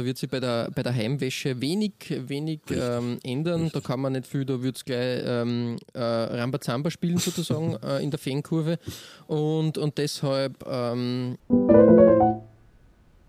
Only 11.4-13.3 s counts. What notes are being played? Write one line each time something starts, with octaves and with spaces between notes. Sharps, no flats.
G3 B3
A2 D5
B4
C5
F3 A3 B4
C#5
A2 C5
F#5